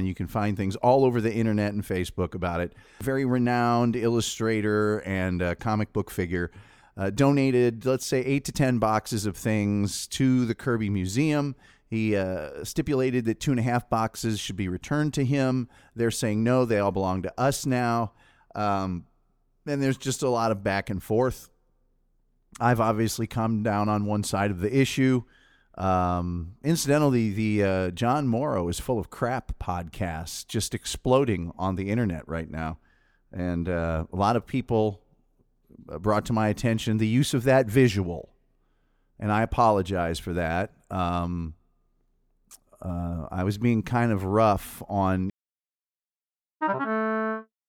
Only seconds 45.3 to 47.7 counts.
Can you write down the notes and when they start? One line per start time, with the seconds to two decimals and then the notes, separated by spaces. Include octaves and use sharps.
46.62 D#4
46.68 G3
46.73 C3
46.79 C#4
46.85 A3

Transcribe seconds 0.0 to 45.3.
and you can find things all over the internet and Facebook about it. Very renowned illustrator and uh, comic book figure uh, donated, let's say, eight to 10 boxes of things to the Kirby Museum. He uh, stipulated that two and a half boxes should be returned to him. They're saying no, they all belong to us now. Um, and there's just a lot of back and forth. I've obviously come down on one side of the issue. Um, incidentally, the uh, John Morrow is full of crap podcasts just exploding on the internet right now. And uh, a lot of people brought to my attention the use of that visual. And I apologize for that. Um, uh, I was being kind of rough on